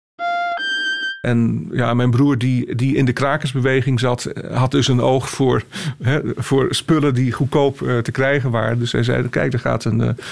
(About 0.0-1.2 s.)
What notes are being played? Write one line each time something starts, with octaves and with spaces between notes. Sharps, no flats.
F5
G6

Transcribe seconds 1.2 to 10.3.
En ja, mijn broer, die, die in de krakersbeweging zat, eh, had dus een oog voor, voor spullen die goedkoop te krijgen waren. Dus hij zei: Kijk, er gaat een,